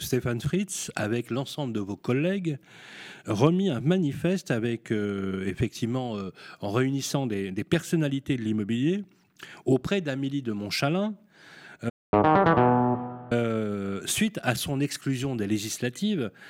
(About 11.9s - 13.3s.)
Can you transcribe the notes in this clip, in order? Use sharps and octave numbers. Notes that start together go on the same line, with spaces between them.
G#2
D#3
G3
E3
B2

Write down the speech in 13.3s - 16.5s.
suite à son exclusion des législatives.